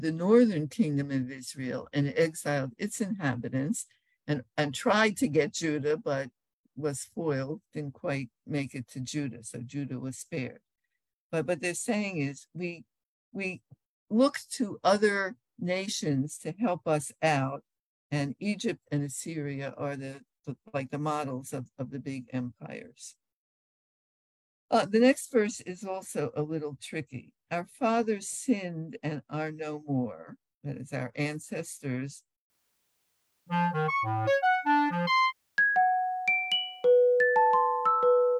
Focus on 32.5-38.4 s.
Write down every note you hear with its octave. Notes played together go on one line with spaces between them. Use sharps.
F3
D#3
C#6
A2
C#5
F#5
D4
F3
C6
G#6
F#5
D7
F#7
B4
A6
A5
C6
E6
B4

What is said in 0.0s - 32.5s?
the northern kingdom of Israel and exiled its inhabitants and, and tried to get Judah, but was foiled, didn't quite make it to Judah. So Judah was spared. But what they're saying is we we look to other nations to help us out, and Egypt and Assyria are the, the like the models of, of the big empires. Uh, the next verse is also a little tricky. Our fathers sinned and are no more. That is, our ancestors,